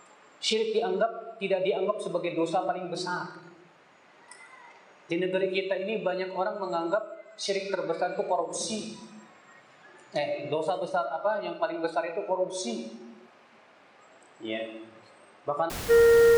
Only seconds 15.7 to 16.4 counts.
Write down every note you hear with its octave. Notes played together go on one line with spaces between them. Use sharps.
A#4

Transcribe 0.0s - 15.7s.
Syirik dianggap tidak dianggap sebagai dosa paling besar. Di negeri kita ini banyak orang menganggap syirik terbesar itu korupsi. Eh, dosa besar apa yang paling besar itu korupsi. Ya. Bahkan